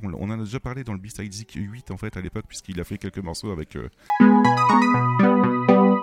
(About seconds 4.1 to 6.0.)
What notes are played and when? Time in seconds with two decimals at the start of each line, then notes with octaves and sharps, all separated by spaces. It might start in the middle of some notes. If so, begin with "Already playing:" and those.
Already playing: G#5 B5
4.20 G#3 B3
4.44 B2 G#5 B5
4.57 B5 D#6
4.69 G#3 B3 A#5 C#6
4.82 B5 D#6
4.94 B2
5.19 G3 B3
5.44 B2
5.68 G3 B3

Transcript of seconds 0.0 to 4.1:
On, on en a déjà parlé dans le Beast Zik 8 en fait à l'époque, puisqu'il a fait quelques morceaux avec euh,